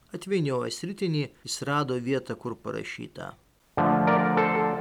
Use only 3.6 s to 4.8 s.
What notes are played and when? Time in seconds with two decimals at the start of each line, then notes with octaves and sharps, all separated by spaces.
3.77 D3 F3 A3
4.07 A#4 D5
4.37 A4 C5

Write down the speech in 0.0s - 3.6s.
Atvinėjęs rytinį, jis rado vietą, kur parašyta